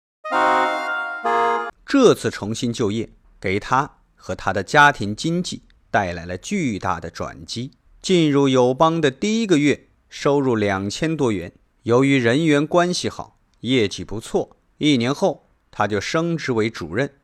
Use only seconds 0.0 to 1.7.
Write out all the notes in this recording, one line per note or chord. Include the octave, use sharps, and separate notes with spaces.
D#5
C4 D#4 F#4 F5
A#3 F4 G#4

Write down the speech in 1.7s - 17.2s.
这次重新就业，给她和他的家庭经济带来了巨大的转机。进入友邦的第一个月，收入两千多元。由于人员关系好，业绩不错，一年后他就升职为主任。